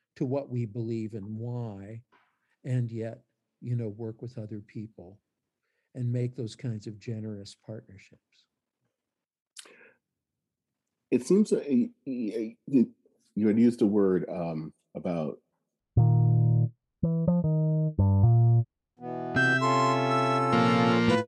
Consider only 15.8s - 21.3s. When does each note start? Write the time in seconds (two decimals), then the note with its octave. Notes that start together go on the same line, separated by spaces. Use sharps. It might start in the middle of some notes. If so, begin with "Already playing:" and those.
15.97 A#2 D#3
17.03 E3
17.28 F3
17.44 D#3
17.99 G2
18.23 A#2
18.99 B2 E3 B3
19.36 C3 E5 G6
19.61 C#4 F4 A4 C6
20.09 E6
20.52 A#2 F3 A#3
21.08 A2 F4 B4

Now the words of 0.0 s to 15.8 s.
to what we believe and why, and yet, you know, work with other people and make those kinds of generous partnerships. It seems uh, you had used the word um, about